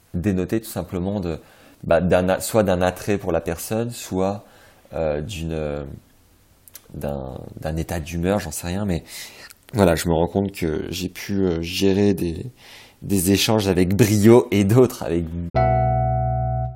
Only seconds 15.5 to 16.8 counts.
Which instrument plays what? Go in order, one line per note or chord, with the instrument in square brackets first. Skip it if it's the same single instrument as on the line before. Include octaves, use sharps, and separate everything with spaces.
[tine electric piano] C2 B2 E5 F#5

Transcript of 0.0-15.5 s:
dénoté tout simplement de, bah, soit d'un attrait pour la personne, soit d'une d'un état d'humeur, j'en sais rien, mais voilà, je me rends compte que j'ai pu euh, gérer des, des échanges avec brio et d'autres avec,